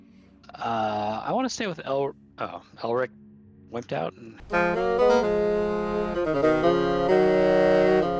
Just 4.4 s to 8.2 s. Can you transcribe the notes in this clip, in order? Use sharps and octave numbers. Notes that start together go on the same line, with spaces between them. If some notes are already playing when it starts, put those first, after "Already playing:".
F3 G#3
F#3 A#3
G#3 B3
A#3
F3 G#3
F3
D#3
C#3
B2 D#3
C#3 F3
D#3 F#3
C#3 F3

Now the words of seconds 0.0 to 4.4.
Uh, I want to stay with El. Oh, Elric wimped out and